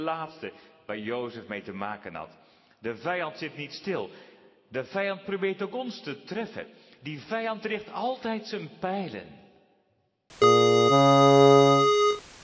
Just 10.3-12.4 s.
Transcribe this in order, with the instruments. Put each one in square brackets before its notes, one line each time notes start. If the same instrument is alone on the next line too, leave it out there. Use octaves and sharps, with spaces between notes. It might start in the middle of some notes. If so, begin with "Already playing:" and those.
[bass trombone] A#2 [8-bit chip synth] G#4 D#6
[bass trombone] C#3